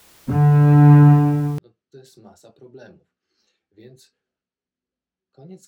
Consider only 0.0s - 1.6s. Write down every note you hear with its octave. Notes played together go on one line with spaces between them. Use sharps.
D3